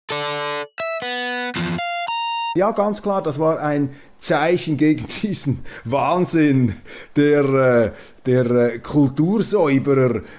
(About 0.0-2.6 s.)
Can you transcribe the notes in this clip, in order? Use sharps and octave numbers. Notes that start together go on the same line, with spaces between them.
A4 D5
E5
B3
E2 F3
F5
A#5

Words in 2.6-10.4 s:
Ja, ganz klar, das war ein Zeichen gegen diesen Wahnsinn der, äh, der äh, Kultursäuberer,